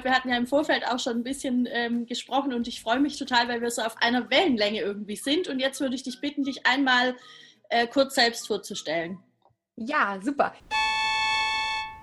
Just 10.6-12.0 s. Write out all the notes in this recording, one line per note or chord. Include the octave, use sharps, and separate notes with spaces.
A5 C#6